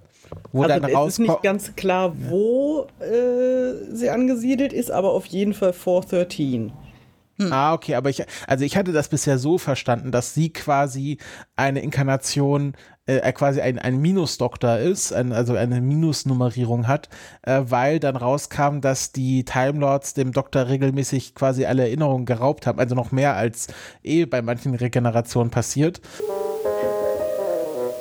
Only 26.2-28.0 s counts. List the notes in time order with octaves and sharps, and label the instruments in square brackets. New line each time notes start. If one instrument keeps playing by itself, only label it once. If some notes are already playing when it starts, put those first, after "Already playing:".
Already playing: [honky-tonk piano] G#4 A4
[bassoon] G3
[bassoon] G#3 [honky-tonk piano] C5
[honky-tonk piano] C5
D5
D5
D#5
[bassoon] G3
F3
E3
D#3
B2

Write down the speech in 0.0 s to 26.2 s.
Wo also dann es ist nicht ganz klar, wo äh, sie angesiedelt ist, aber auf jeden Fall vor 13. Hm. Ah, okay, aber ich, also ich hatte das bisher so verstanden, dass sie quasi eine Inkarnation, äh, quasi ein, ein Minus-Doktor ist, ein, also eine Minusnummerierung hat, äh, weil dann rauskam, dass die Time Lords dem Doktor regelmäßig quasi alle Erinnerungen geraubt haben, also noch mehr als eh bei manchen Regenerationen passiert,